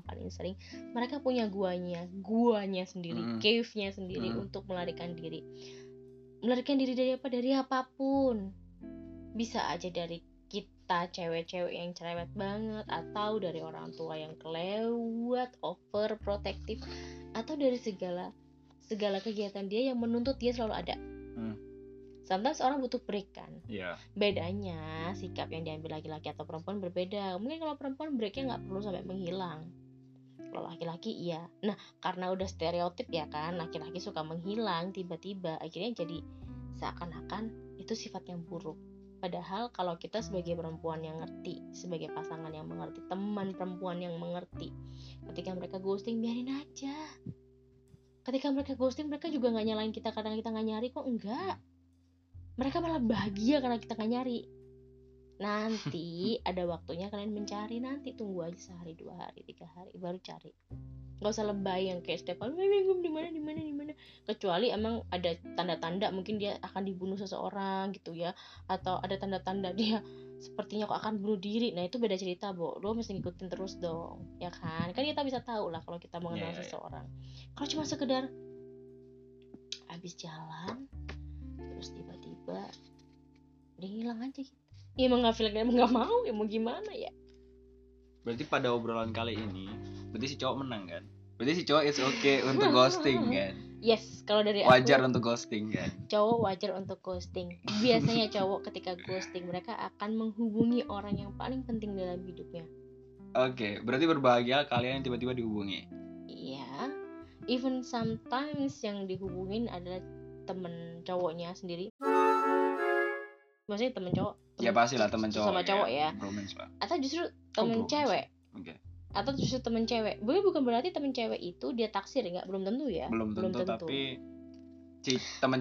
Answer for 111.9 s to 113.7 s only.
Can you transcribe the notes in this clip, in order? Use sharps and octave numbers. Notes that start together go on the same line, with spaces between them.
C#4 F#4 A4 E6
D#6
E6
C#4 F#4 A4
F4 G#4 C#5 E6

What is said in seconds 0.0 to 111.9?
paling sering mereka punya guanya guanya sendiri Mm. cave-nya sendiri Mm. untuk melarikan diri melarikan diri dari apa? Dari apa pun. Bisa aja dari kita cewek-cewek yang cerewet banget atau dari orang tua yang kelewat overprotective atau dari segala segala kegiatan dia yang menuntut dia selalu ada. Hmm. sometimes orang butuh break kan? Iya. bedanya sikap yang diambil laki-laki atau perempuan berbeda. Mungkin kalau perempuan breaknya nggak perlu sampai menghilang kalau laki-laki iya nah karena udah stereotip ya kan laki-laki suka menghilang tiba-tiba akhirnya jadi seakan-akan itu sifat yang buruk Padahal kalau kita sebagai perempuan yang ngerti, sebagai pasangan yang mengerti, teman perempuan yang mengerti, ketika mereka ghosting biarin aja. Ketika mereka ghosting mereka juga nggak nyalain kita karena kita nggak nyari kok enggak. Mereka malah bahagia karena kita nggak nyari. Nanti ada waktunya kalian mencari. Nanti tunggu aja sehari dua hari tiga hari baru cari. Nggak usah lebay yang kayak setiap kali minggu di mana di mana di mana. Kecuali emang ada tanda-tanda mungkin dia akan dibunuh seseorang gitu ya. Atau ada tanda-tanda dia sepertinya kok akan bunuh diri. Nah itu beda cerita bo. Lo mesti ngikutin terus dong ya kan? Kan kita bisa tahu lah kalau kita mengenal Yeah, yeah, yeah. seseorang. Kalau cuma sekedar habis jalan terus tiba-tiba dia hilang aja gitu ya emang nggak feel emang nggak mau ya mau gimana ya Berarti pada obrolan kali ini, berarti si cowok menang kan? Berarti si cowok it's okay untuk ghosting kan? yes kalau dari Wajar aku, untuk ghosting kan? cowok wajar untuk ghosting. Biasanya cowok ketika ghosting mereka akan menghubungi orang yang paling penting dalam hidupnya. Oke, berarti berbahagia kalian yang tiba-tiba dihubungi. Iya. Even sometimes yang dihubungin adalah temen cowoknya sendiri,